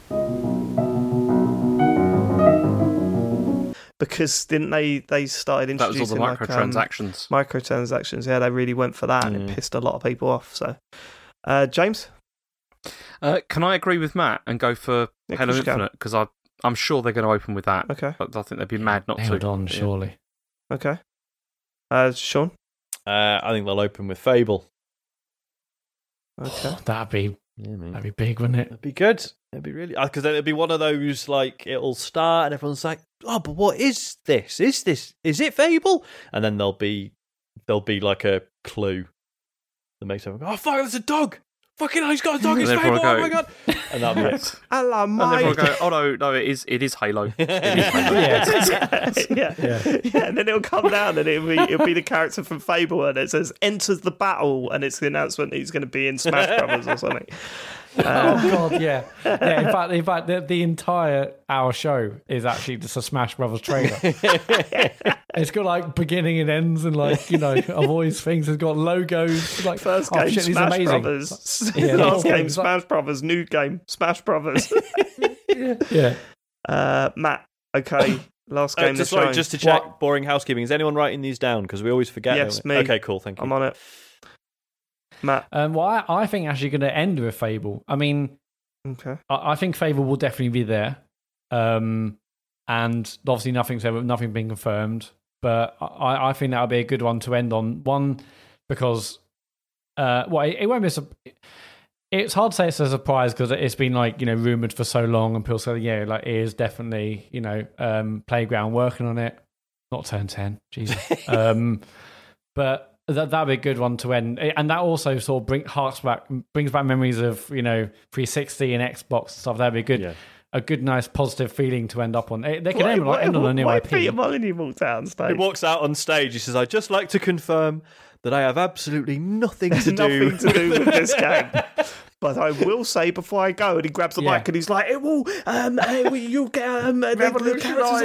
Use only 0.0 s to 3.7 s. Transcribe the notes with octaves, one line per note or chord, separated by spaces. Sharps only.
C#2 D#5
B2
B1
B1
B2 E5
B2
B2
B1
B1
B2
D#3 F#5
F#2
G#1
F#2
D#5
D#3 E5
G#1
D#3 E4
F#2
A#2
B1
B1 C#4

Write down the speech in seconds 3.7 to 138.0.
because didn't they? They started That was all introducing the like, um, microtransactions. microtransactions. Yeah, they really went for that, and Mm. it pissed a lot of people off. So, uh, James, Uh, can I agree with Mat and go for Yeah, of Halo course you can. Infinite? Because I, I'm sure they're going to open with that. okay, But I think they'd be mad not nailed to. on, Yeah. surely. okay, uh, Sean, Uh, I think they'll open with Fable. okay, That'd be Yeah, that'd be big, wouldn't it? It'd be good. It'd be really because then it'd be one of those like it'll start and everyone's like, "Oh, but what is this? Is this is it Fable?" And then there'll be there'll be like a clue that makes everyone go, "Oh fuck, there's a dog! Fucking hell, he's got a dog! It's And Fable! everyone Oh my god!" And that'll be it. hello, And everyone mate. go, oh no, no, it is, it is Halo. It is Halo. yeah. yeah, Yeah. yeah, and then it'll come down, and it'll be it'll be the character from Fable, and it says "enters the battle," and it's the announcement that he's going to be in Smash Brothers or something. Oh god, yeah, yeah. In fact, in fact, the, the entire our show is actually just a Smash Brothers trailer. it's got like beginning and ends, and like you know, of all these things. It's got logos. Like First oh, game, shit, Smash amazing. Brothers. Yeah, Last yeah. game, Smash Brothers. New game, Smash Brothers. Yeah, uh, Mat, okay. Last Uh, game. just, sorry, just to check, boring housekeeping. Is anyone writing these down? Because we always forget. Yes, don't me. Okay, cool. Thank you. I'm on it. Mat. um, well, I, I think actually going to end with Fable. I mean, Okay. I, I think Fable will definitely be there, um, and obviously nothing's ever nothing been confirmed. But I, I think that would be a good one to end on. One because, uh, well, it, it won't be. A, it's hard to say it's a surprise because it's been like you know rumored for so long, and people say yeah, like it is definitely you know um, playground working on it. Not turn ten, Jesus. um, but that that'd be a good one to end, eh, and that also sort of bring harks back, brings back memories of you know 360 and Xbox and stuff. That'd be good, Yeah. a good, nice, positive feeling to end up on. They they can end, like, end on a new why IP. Peter Molyneux walked out on He walks out on stage. He says, "I'd just like to confirm that I have absolutely nothing to do." nothing to do with this game. But I will say before I go, and he grabs the Yeah. mic and he's like, "It will, um, uh, you'll get um, uh, the, the characters